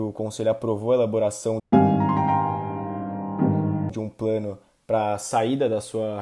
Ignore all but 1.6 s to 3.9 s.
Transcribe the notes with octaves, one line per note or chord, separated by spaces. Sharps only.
G#1 G2 D#3 G3 C4 F5 G#5
A#5
C6
G5 A#5
G5 A#5
G#1 G2 D#3